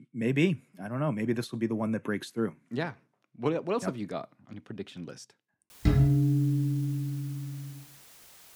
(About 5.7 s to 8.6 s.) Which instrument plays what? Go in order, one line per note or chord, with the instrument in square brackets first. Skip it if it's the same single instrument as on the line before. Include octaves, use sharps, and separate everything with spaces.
[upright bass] C#3 D4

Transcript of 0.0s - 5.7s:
maybe I don't know. Maybe this will be the one that breaks through. Yeah. What What else have you got on your prediction list?